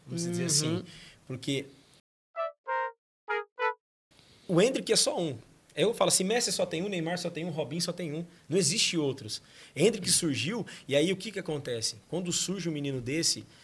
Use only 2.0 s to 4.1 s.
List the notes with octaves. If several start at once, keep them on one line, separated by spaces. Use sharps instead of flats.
D5 E5
A#4 C5
G#4 A#4
A4 B4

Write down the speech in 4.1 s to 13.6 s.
o Hendrick é só um. Eu falo assim, Messi só tem um, Neymar só tem um, Robin só tem um. Não existe outros. Hendrick surgiu, e aí o que, que acontece? Quando surge um menino desse,